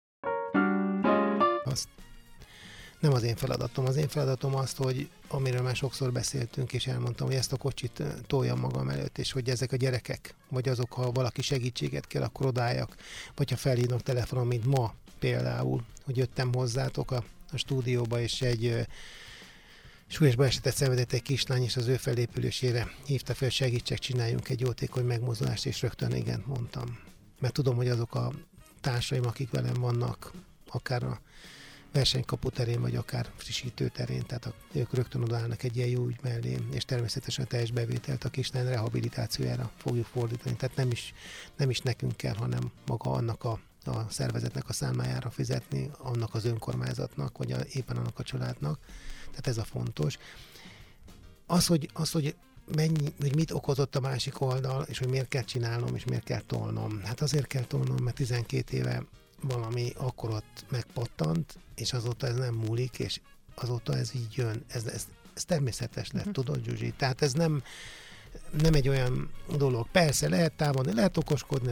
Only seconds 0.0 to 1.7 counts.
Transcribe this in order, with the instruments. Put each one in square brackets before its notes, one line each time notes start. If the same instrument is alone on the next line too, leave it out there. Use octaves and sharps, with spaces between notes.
[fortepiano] A#4 C#5
[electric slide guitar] G3 [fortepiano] D4 F#4 F6
[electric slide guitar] G#3 G4 G#4 [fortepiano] C#4 F4 D#5
[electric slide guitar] F4 [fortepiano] D5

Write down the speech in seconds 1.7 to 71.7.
azt nem az én feladatom. Az én feladatom az, hogy amiről már sokszor beszéltünk, és elmondtam, hogy ezt a kocsit toljam magam előtt, és hogy ezek a gyerekek, vagy azok, ha valaki segítséget kell, akkor odáljak, vagy ha felhívnak telefonon, mint ma például, hogy jöttem hozzátok a, a stúdióba, és egy súlyos balesetet szenvedett egy kislány, és az ő felépülésére hívta fel, segítsek, csináljunk egy jótékony megmozdulást, és rögtön igen mondtam. Mert tudom, hogy azok a társaim, akik velem vannak, akár a versenykapu terén, vagy akár frissítő terén, tehát a, ők rögtön odaállnak egy ilyen jó ügy mellé, és természetesen a teljes bevételt a kislány rehabilitációjára fogjuk fordítani. Tehát nem is, nem is nekünk kell, hanem maga annak a, a szervezetnek a számájára fizetni, annak az önkormányzatnak, vagy a, éppen annak a családnak. Tehát ez a fontos. Az, hogy, az, hogy mennyi, hogy mit okozott a másik oldal, és hogy miért kell csinálnom, és miért kell tolnom. Hát azért kell tolnom, mert 12 éve valami akkor ott megpattant, és azóta ez nem múlik, és azóta ez így jön. Ez, ez, ez természetes lett, uh-huh. tudod, Zsuzsi? Tehát ez nem, nem egy olyan dolog. Persze lehet támadni, lehet okoskodni